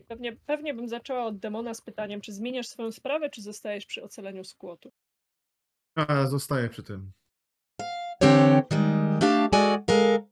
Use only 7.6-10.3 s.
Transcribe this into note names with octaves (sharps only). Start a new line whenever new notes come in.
F5
D3 E3 C4 G4 C5 C#5
D#3 G3 G#3
A3 D4 G4 F5 A5
G#3 F#4 A4 D5 G#5
G#3 A4 A#4 F5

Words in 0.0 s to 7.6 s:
Pewnie, pewnie bym zaczęła od demona z pytaniem, czy zmieniasz swoją sprawę, czy zostajesz przy ocaleniu skłotu? A, zostaję przy tym.